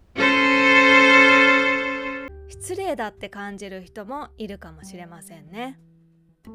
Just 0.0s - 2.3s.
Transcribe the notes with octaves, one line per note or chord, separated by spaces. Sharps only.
C#4 A4 C5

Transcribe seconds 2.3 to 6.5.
失礼だって感じる人もいるかもしれませんね。